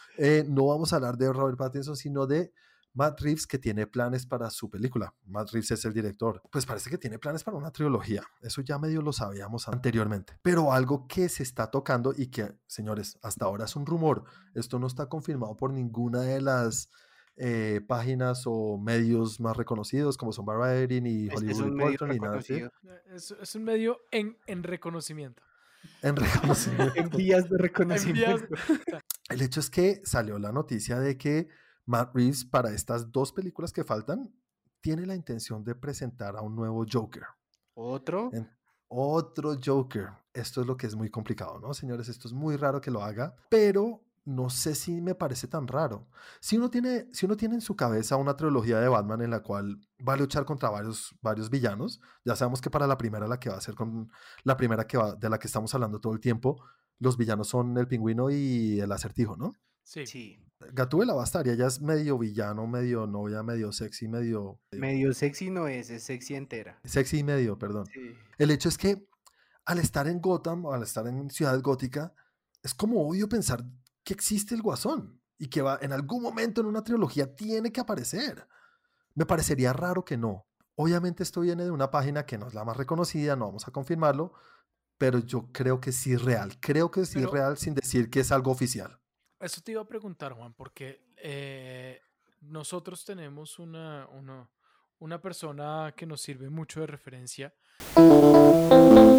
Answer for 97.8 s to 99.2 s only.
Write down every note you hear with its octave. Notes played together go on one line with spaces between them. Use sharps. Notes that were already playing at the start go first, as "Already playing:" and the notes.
E3 E4
D3
D3
D3 E4
E3
E3 C4
A2
C4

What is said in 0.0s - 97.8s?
Eh, no vamos a hablar de Robert Pattinson, sino de Matt Reeves, que tiene planes para su película. Matt Reeves es el director. Pues parece que tiene planes para una trilogía. Eso ya medio lo sabíamos anteriormente. Pero algo que se está tocando y que, señores, hasta ahora es un rumor. Esto no está confirmado por ninguna de las eh, páginas o medios más reconocidos como son Variety ni Hollywood Reporter ni nada. Es, es un medio en, en reconocimiento. En reconocimiento. En vías de reconocimiento. El hecho es que salió la noticia de que Matt Reeves para estas dos películas que faltan tiene la intención de presentar a un nuevo Joker. Otro. En- otro Joker. Esto es lo que es muy complicado, ¿no, señores? Esto es muy raro que lo haga, pero no sé si me parece tan raro. Si uno tiene, si uno tiene en su cabeza una trilogía de Batman en la cual va a luchar contra varios, varios villanos, ya sabemos que para la primera, la que va a ser con la primera que va, de la que estamos hablando todo el tiempo, los villanos son el pingüino y el acertijo, ¿no? Sí. Sí. Gatúbela Basta, ella es medio villano, medio novia, medio sexy, medio... Medio sexy no es, es sexy entera. Sexy y medio, perdón. Sí. El hecho es que al estar en Gotham o al estar en Ciudad Gótica, es como obvio pensar que existe el Guasón y que va en algún momento en una trilogía tiene que aparecer. Me parecería raro que no. Obviamente esto viene de una página que no es la más reconocida, no vamos a confirmarlo, pero yo creo que sí es real. Creo que sí es real sin decir que es algo oficial. Eso te iba a preguntar, Juan, porque eh, nosotros tenemos una, una, una persona que nos sirve mucho de referencia,